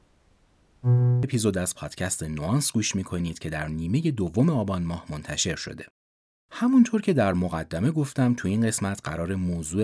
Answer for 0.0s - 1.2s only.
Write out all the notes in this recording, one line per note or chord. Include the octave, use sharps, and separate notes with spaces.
B2